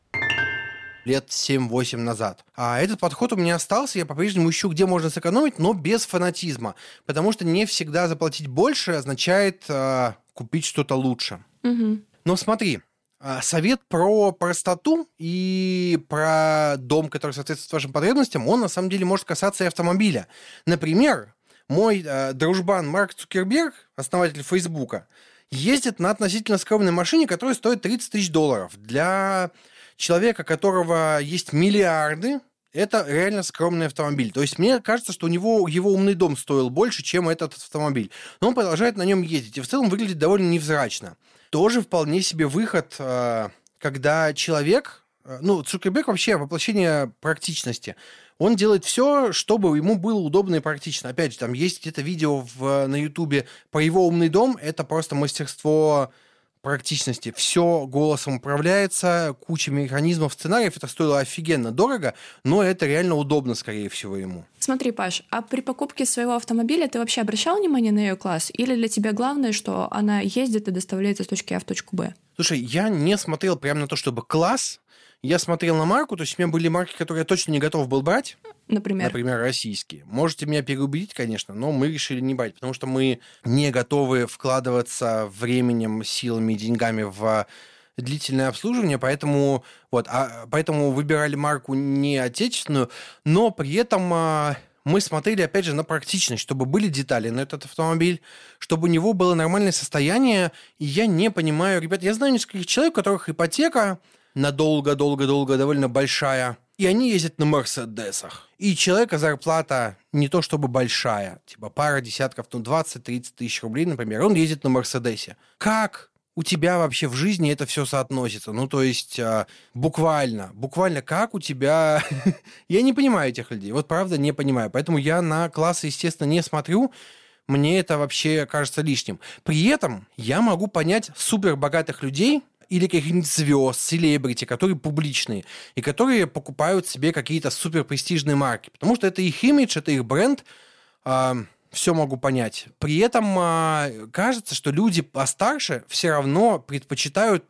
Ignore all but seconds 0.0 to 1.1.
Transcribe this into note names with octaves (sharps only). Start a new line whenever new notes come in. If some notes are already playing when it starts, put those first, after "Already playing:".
C7
A6
F7
G6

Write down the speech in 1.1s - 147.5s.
лет 7-8 назад. А этот подход у меня остался, я по-прежнему ищу, где можно сэкономить, но без фанатизма. Потому что не всегда заплатить больше означает э, купить что-то лучше. Угу. Но смотри, а, совет про простоту и про дом, который соответствует вашим потребностям, он на самом деле может касаться и автомобиля. Например, мой э, дружбан Марк Цукерберг, основатель Фейсбука, ездит на относительно скромной машине, которая стоит 30 тысяч долларов. Для человека, которого есть миллиарды, это реально скромный автомобиль. То есть мне кажется, что у него его умный дом стоил больше, чем этот автомобиль. Но он продолжает на нем ездить. И в целом выглядит довольно невзрачно. Тоже вполне себе выход, э, когда человек, э, ну, Цукерберг вообще воплощение практичности. Он делает все, чтобы ему было удобно и практично. Опять же, там есть где-то видео в, на Ютубе про его умный дом. Это просто мастерство практичности. Все голосом управляется, куча механизмов, сценариев. Это стоило офигенно дорого, но это реально удобно, скорее всего, ему. Смотри, Паш, а при покупке своего автомобиля ты вообще обращал внимание на ее класс? Или для тебя главное, что она ездит и доставляется с точки А в точку Б? Слушай, я не смотрел прямо на то, чтобы класс. Я смотрел на марку, то есть у меня были марки, которые я точно не готов был брать. Например? Например, российские. Можете меня переубедить, конечно, но мы решили не брать, потому что мы не готовы вкладываться временем, силами, деньгами в длительное обслуживание, поэтому, вот, а, поэтому выбирали марку не отечественную, но при этом а, мы смотрели, опять же, на практичность, чтобы были детали на этот автомобиль, чтобы у него было нормальное состояние. И я не понимаю, ребят, я знаю нескольких человек, у которых ипотека надолго-долго-долго довольно большая, и они ездят на Мерседесах. И человека зарплата не то чтобы большая, типа пара десятков, ну 20-30 тысяч рублей, например, он ездит на Мерседесе. Как у тебя вообще в жизни это все соотносится? Ну, то есть, а, буквально, буквально как у тебя... я не понимаю этих людей, вот правда не понимаю. Поэтому я на классы, естественно, не смотрю, мне это вообще кажется лишним. При этом я могу понять супер богатых людей, или каких-нибудь звезд, селебрити, которые публичные, и которые покупают себе какие-то супер престижные марки. Потому что это их имидж, это их бренд. А, все могу понять. При этом а, кажется, что люди постарше все равно предпочитают